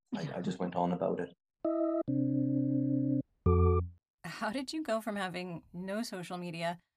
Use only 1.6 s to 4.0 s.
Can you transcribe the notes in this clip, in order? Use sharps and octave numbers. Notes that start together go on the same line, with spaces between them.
E4 D#5 E5
C3 C4 D4
F2 F#4 A4 D6